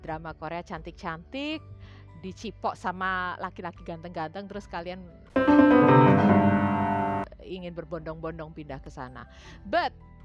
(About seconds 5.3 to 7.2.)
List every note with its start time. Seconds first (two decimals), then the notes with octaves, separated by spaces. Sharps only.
5.36 C4
5.47 D4
5.59 C4
5.71 B3
5.82 D3
5.88 C3
6.06 G2
6.17 G#2
6.29 G2